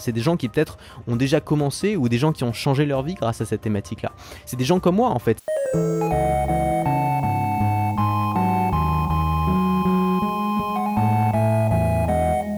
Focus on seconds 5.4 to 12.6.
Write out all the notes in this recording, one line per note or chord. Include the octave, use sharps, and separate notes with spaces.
D#5
C#5
C5
E3 A4
G#5
C#2 D#5 F#5
E3 D#5 F#5
C#3 F#5 A5
G#2 F#5 A5
G#2
G#2 G#5 C6
F#3 F#5 A5
D#2 G#5 C6
D#2 G#5 C6
F#3
F#3
G#3
G#3
F#5
G#5
A2 F#5 A5
A2 E5 G#5
E2 E5 G#5
G#3 D#5 F#5